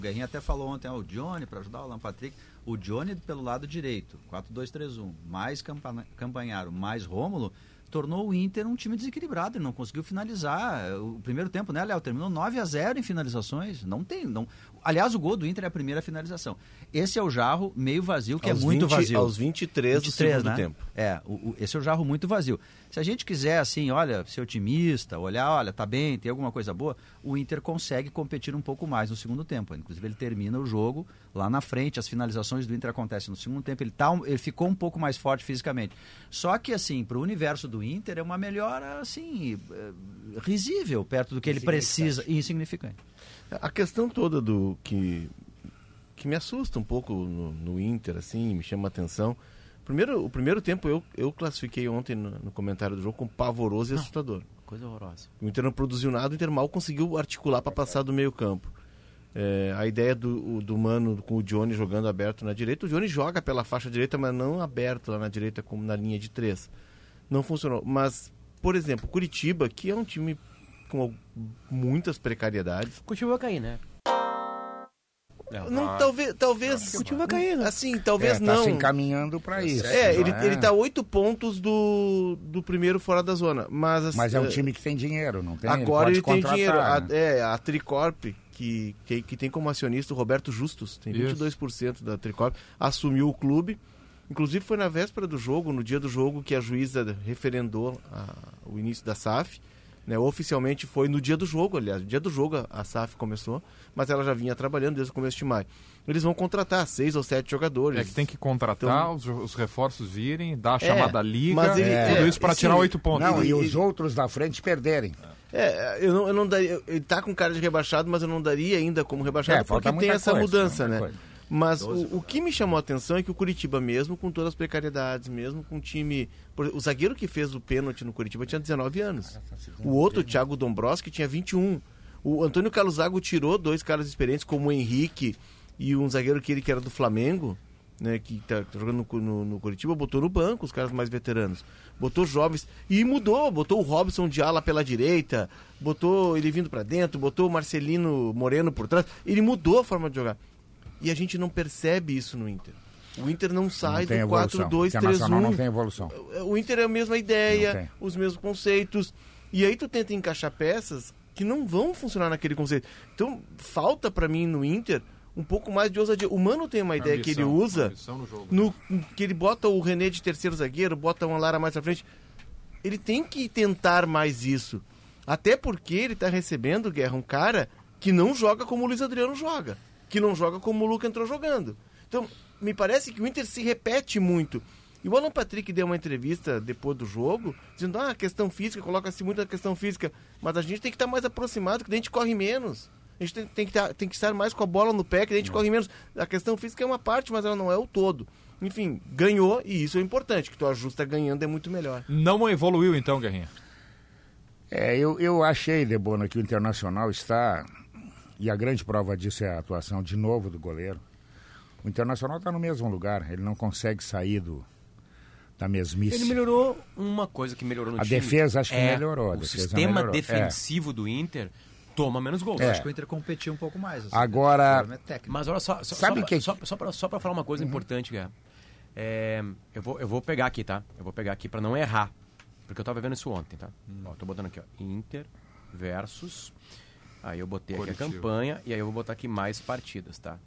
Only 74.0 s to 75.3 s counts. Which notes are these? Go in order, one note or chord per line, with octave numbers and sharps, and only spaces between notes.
G3 A#3 C4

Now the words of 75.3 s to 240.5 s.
Léo? não, talvez, talvez, Curitiba vai cair, né? assim, talvez é, tá não. se encaminhando para isso. É, ele, não ele tá oito pontos do, do primeiro fora da zona. Mas, assim, Mas é um eh, time que tem dinheiro, não tem? Agora ele, pode tem dinheiro. contratar, A, né? é, a Tricorp, que, que, que tem como acionista o Roberto Justus, tem Isso. 22% da Tricorp, assumiu o clube. Inclusive foi na véspera do jogo, no dia do jogo, que a juíza referendou a- o início da SAF. Né, oficialmente foi no dia do jogo, aliás, no dia do jogo a, a SAF começou, mas ela já vinha trabalhando desde o começo de maio. Eles vão contratar seis ou sete jogadores. É que tem que contratar, Então- os, os reforços virem, dar a É, chamada liga, mas ele- tudo é, isso para tirar oito pontos. Não, e, e- os outros da frente perderem. É, eu não, eu não daria. Ele tá com cara de rebaixado, mas eu não daria ainda como rebaixado É, porque tem essa coisa, mudança, né? coisa. Mas o, o que me chamou a atenção é que o Curitiba, mesmo com todas as precariedades, mesmo com o time. O zagueiro que fez o pênalti no Curitiba tinha 19 anos. O outro, o Thiago Dombrowski, tinha 21. O Antônio Carlos Zago tirou dois caras experientes, como o Henrique e um zagueiro que ele que era do Flamengo, né, que tá, tá jogando no, no, no Curitiba, botou no banco os caras mais veteranos. Botou jovens e mudou, botou o Robson de ala pela direita, botou ele vindo pra dentro, botou o Marcelino Moreno por trás. Ele mudou a forma de jogar. E a gente não percebe isso no Inter. O Inter não sai Não do evolução. 4-2-3-1. Internacional não tem evolução. O Inter é a mesma ideia, os mesmos conceitos. E aí tu tenta encaixar peças que não vão funcionar naquele conceito. Então, falta pra mim no Inter um pouco mais de ousadia. O Mano tem uma ideia que ele Ambição, usa, ambição no jogo. no, que ele bota o René de terceiro zagueiro, bota uma Lara mais pra frente. Ele tem que tentar mais isso. Até porque ele tá recebendo, Guerra, um cara que não joga como o Luiz Adriano joga. Que não joga como o Luca entrou jogando. Então, me parece que o Inter se repete muito. E o Alan Patrick deu uma entrevista depois do jogo, dizendo, ah, questão física, coloca-se muito a questão física. Mas a gente tem que estar mais aproximado, que a gente corre menos. A gente tem, tem que tá- tem que estar mais com a bola no pé, que a gente corre menos. A questão física é uma parte, mas ela não é o todo. Enfim, ganhou, e isso é importante, que tu ajusta ganhando é muito melhor. Não evoluiu então, Guerrinha. É, eu, eu achei, Debona, que o Internacional está. E a grande prova disso é a atuação de novo do goleiro. O Internacional está no mesmo lugar, ele não consegue sair do, da mesmice. Ele melhorou uma coisa que melhorou no A time. defesa acho que é melhorou, a O sistema melhorou. defensivo do Inter toma menos gols. É. Acho que o Inter competiu um pouco mais. assim, Agora- o problema é. Mas olha só, só, Sabe só, que- só, só, pra, só pra falar uma coisa importante, Guerra. É, eu, vou, eu vou pegar aqui, tá? Eu vou pegar aqui pra não errar. Porque eu tava vendo isso ontem, tá? Ó, tô botando aqui, ó. Inter versus. Aí eu botei aqui a campanha e aí eu vou botar aqui mais partidas, tá?